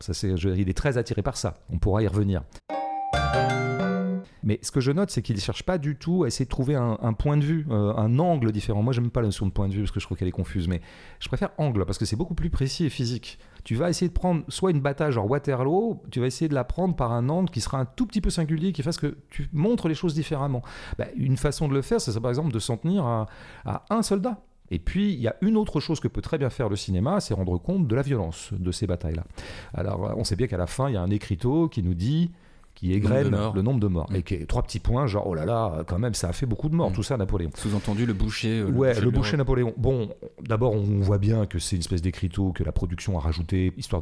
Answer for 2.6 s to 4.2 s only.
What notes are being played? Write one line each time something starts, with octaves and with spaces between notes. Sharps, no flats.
D#4 C#5 G5
C#2 D#3 D5 F5 G5
B2 D3 D#4 G4 C#5 D#5 G5
F5
F#3 B4 D5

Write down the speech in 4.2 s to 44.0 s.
Mais ce que je note, c'est qu'il ne cherche pas du tout à essayer de trouver un, un point de vue, un angle différent. Moi, j'aime pas la notion de point de vue que je trouve qu'elle est confuse, mais je préfère angle parce que c'est beaucoup plus précis et physique. Tu vas essayer de prendre soit une bataille genre Waterloo, tu vas essayer de la prendre par un angle qui sera un tout petit peu singulier, qui fasse que tu montres les choses différemment. Bah, une façon de le faire, c'est par exemple de s'en tenir à, à un soldat. Et puis, il y a une autre chose que peut très bien faire le cinéma, c'est rendre compte de la violence de ces batailles-là. Alors, on sait bien qu'à la fin, il y a un écriteau qui nous dit qui égrène le nombre de morts. Mm. Et qui est trois petits points, genre, oh là là, quand même, ça a fait beaucoup de morts, tout ça, Napoléon. Sous-entendu, le boucher. Euh, ouais, le boucher, Napoléon. Bon, d'abord, on voit bien que c'est une espèce d'écriteau que la production a rajouté, histoire